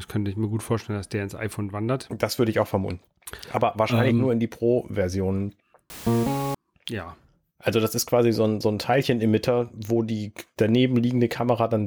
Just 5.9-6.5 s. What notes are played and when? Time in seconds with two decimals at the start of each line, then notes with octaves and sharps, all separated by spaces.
6.06 A#2 A#3
6.26 C#3 C#4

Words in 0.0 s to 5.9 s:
Das könnte ich mir gut vorstellen, dass der ins iPhone wandert. Das würde ich auch vermuten. Aber wahrscheinlich ähm, nur in die Pro-Version.